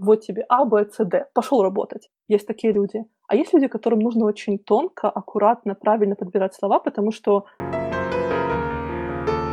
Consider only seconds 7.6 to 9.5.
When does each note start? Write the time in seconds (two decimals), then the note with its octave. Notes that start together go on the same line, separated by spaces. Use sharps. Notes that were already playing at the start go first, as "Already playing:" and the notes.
Already playing: F#2 C#3 F3 A#3
7.73 A#3 E5
7.92 F#2 C5
8.11 F3 B4
8.31 C#3 A#4
8.50 D#2 A#4
8.70 D#2
8.89 F3
9.09 C#3
9.27 D#2 A4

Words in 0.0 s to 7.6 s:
Вот тебе А, Б, С, Д. Пошел работать. Есть такие люди. А есть люди, которым нужно очень тонко, аккуратно, правильно подбирать слова, потому что